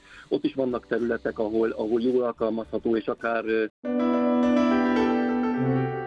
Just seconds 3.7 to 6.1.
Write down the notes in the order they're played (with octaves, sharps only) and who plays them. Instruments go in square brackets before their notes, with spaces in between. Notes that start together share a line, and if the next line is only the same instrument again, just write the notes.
[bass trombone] B3 [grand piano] D4
[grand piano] E4
D4
D4
E4
[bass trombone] B3 [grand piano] G4
[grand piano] G4
A4
G4
A4
A4
[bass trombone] C3 [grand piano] G4
[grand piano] F#4
G4